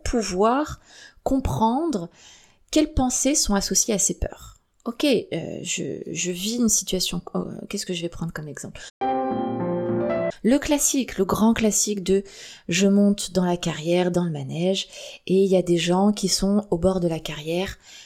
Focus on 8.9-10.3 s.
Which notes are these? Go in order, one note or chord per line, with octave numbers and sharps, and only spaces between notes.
C4 G4 G5
A#2
F3
A#2
D5
E5